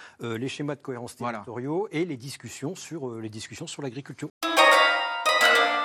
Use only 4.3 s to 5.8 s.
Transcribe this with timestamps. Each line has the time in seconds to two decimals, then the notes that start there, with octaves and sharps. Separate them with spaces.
4.43 E4
4.57 G4 C#5 D#5 A#5
4.71 F5 A#5 B5
5.26 D#5 B5
5.41 A#3 E5 F#5 F#6
5.55 D4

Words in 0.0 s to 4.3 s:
les schémas de cohérence territoriaux et les discussions sur les discussions sur l'agriculture.